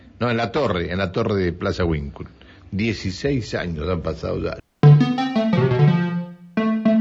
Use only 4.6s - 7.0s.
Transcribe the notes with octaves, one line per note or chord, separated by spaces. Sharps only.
D3
B3
C4
A3
F3
B2
C3
B2
D3
F3
A3
A3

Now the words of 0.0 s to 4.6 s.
no en la torre, en la torre de Plaza Winkle. 16 años han pasado ya.